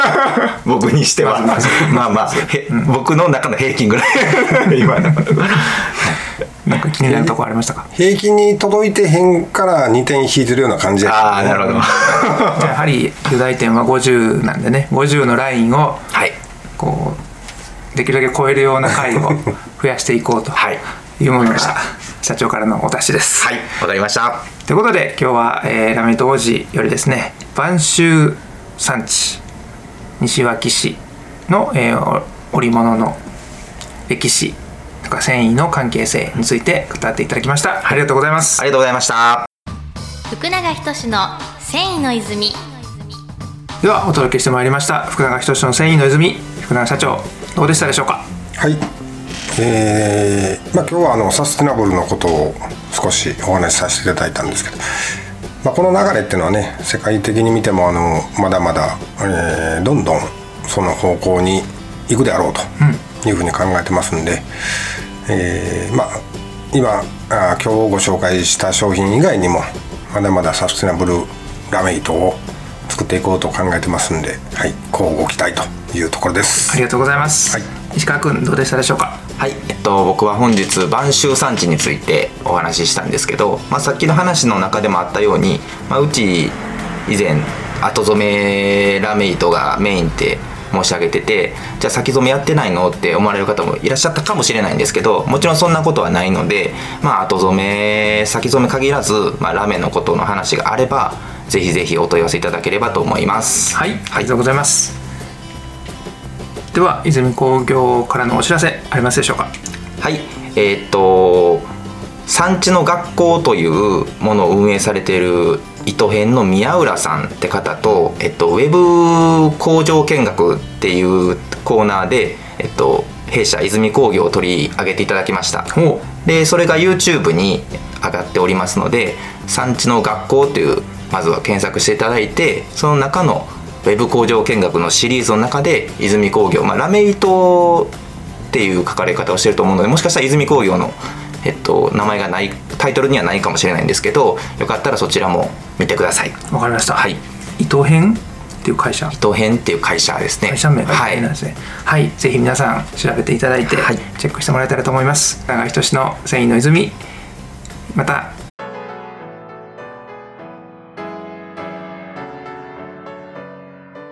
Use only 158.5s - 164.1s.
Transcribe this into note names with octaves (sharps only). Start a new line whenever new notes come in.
B1 B2 G#3 B3 A4 C#5
G#4 B4
F#4 A4
A1 A2 E3 B3
F#4 A4
C#2 B2 G#3 B4 D5
G#4 B4
B1 A2 E3 B3
F#2 E3 G#3 B3 E4 G#4
G#1 F#2 E3 E4 G#4
E1 D2 C#3 F#4 A4
F#4 A4
G#1 F#2 D3 A3
A4 C#5
F#1 F#2 C#3 B4 D5
D3 B4 D5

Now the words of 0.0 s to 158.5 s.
僕にしては。まずまあまあ、へ僕の中の平均ぐらい。今の。なんか気になるところありましたか？平均に届いてへんから2点引いてるような感じや。ああなるほど。は やはり巨大点は50なんでね。50のラインをい。こうできるだけ超えるような回を増やしていこうとはい。いうものが社長からのお達しです。はい。わかりました。ということで今日は、えーラメイト王子よりですね播州産地西脇市の、えーお織物の歴史とか繊維の関係性について語っていただきました、ありがとうございます。ありがとうございました。福永仁の繊維の泉。ではお届けしてまいりました。福永仁の繊維の泉。福永社長どうでしたでしょうか？はい。えーまあ、今日はあのサステナブルのことを少しお話しさせていただいたんですけど、まあ、この流れっていうのはね世界的に見てもあのまだまだ、えーどんどんその方向に行くであろうというふうに考えてますんで、えーまあ今あ今日ご紹介した商品以外にもまだまだサステナブルラメイトを作っていこうと考えてますんで、はい、こうご期待というところです。ありがとうございます、はい。石川君どうでしたでしょうか？はい、えっと、僕は本日播州産地についてお話ししたんですけど、まあ、さっきの話の中でもあったように、まあ、うち以前後染めラメ糸がメインって申し上げててじゃあ先染めやってないの？って思われる方もいらっしゃったかもしれないんですけどもちろんそんなことはないので、まあ、後染め先染め限らず、まあ、ラメのことの話があればぜひぜひお問い合わせいただければと思います。はい、ありがとうございます。では泉工業からのお知らせ。ありますでしょうか？はい、えーっと産地の学校というものを運営されている糸編の宮浦さんって方と、えっと、ウェブ工場見学っていうコーナーで、えっと、弊社泉工業を取り上げていただきました。でそれが YouTube に 上がっておりますので産地の学校というまずは検索していただいてその中のウェブ工場見学のシリーズの中で泉工業、まあ、ラメ糸っていう書かれ方をしてると思うのでもしかしたら泉工業の、えっと、名前がないタイトルにはないかもしれないんですけどよかったらそちらも見てください。わかりました。はい。伊藤編っていう会社。糸編っていう会社ですね。会社名がはい伊藤編なんですね。はい、ぜひ皆さん調べていただいて、はい。チェックしてもらえたらと思います。長井仁の繊維の泉。また